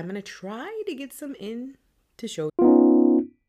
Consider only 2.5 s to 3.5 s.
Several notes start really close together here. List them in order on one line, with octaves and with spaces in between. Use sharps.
F4 B3 D#4 C#4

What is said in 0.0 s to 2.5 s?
going to try to get some in to show